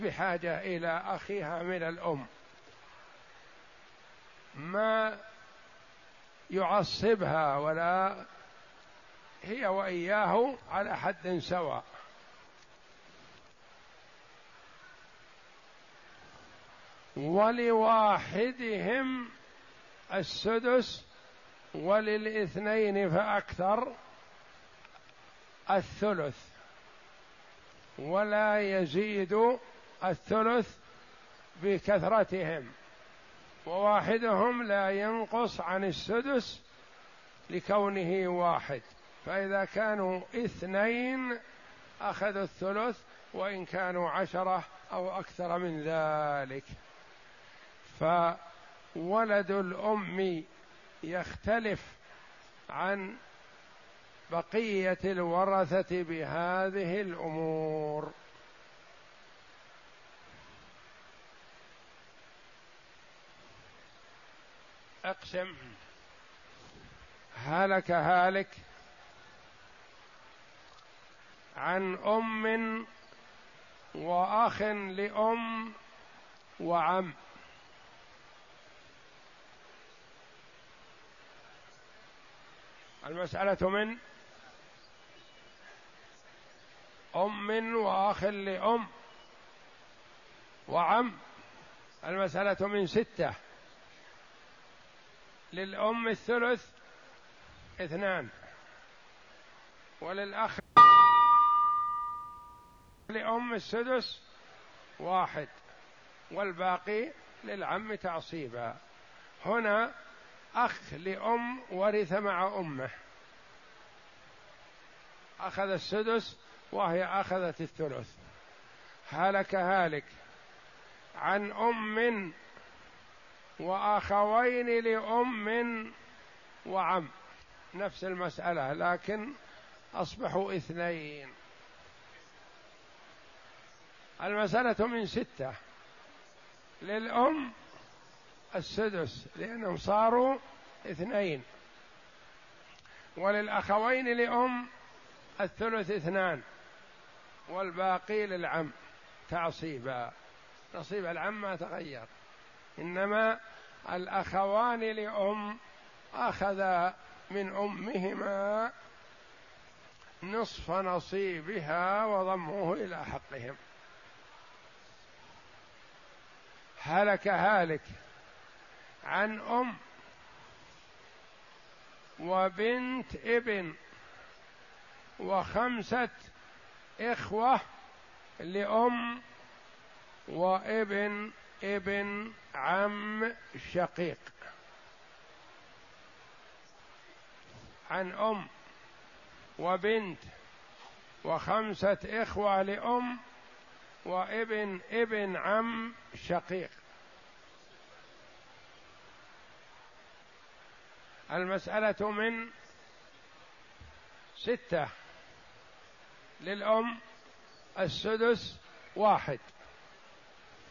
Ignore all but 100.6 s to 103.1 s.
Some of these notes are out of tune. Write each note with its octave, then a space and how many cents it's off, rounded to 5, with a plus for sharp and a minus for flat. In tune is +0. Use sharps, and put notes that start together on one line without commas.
B5 -45 D6 +40